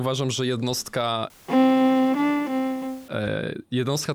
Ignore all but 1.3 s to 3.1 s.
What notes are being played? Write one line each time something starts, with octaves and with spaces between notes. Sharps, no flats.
C4
D4
C4